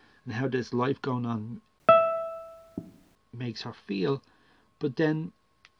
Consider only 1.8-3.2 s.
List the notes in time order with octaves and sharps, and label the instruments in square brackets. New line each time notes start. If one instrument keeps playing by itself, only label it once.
[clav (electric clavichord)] E5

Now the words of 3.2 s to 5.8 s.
makes her feel. But then,